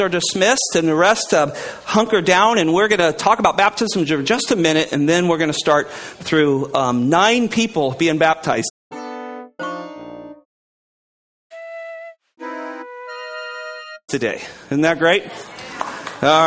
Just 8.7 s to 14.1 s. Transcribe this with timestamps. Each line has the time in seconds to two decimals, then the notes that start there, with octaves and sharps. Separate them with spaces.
8.92 B3 D4 A4
9.59 F3 D4 D#4 C5 F5 C#6
9.96 A#1
11.51 E5
12.40 C4 D#4 E4 B4
13.08 D#5 F6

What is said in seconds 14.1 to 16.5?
today. Isn't that great? All